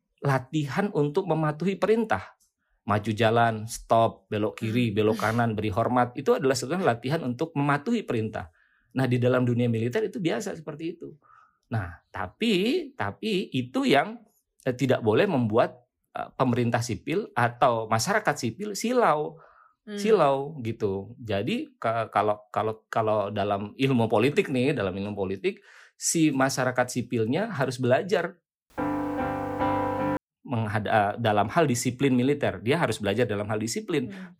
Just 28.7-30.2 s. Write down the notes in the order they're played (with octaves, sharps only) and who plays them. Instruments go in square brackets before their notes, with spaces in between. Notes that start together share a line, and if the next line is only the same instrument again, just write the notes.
[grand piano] G1 G2 D3 G3 C4
G1 G2 D3 G3 C4
G1 G2 D3 G3 C4
D3 G3 C4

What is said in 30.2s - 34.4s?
menghada, dalam hal disiplin militer. Dia harus belajar dalam hal disiplin, hmm.